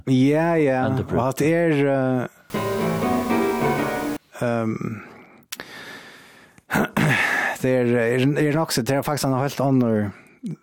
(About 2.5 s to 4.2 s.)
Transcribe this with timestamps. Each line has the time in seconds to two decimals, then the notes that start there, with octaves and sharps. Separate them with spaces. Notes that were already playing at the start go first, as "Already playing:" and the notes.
2.54 A2 G3 G#3
2.79 G#2 E3 A3
3.02 F#2 A2 B3
3.30 A#3 E4 G4 G#4 B4
3.60 D2 C#3 F4 A4 F#5
3.78 C#4 D4 A#4 D#5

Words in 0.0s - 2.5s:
Ja ja. Og at det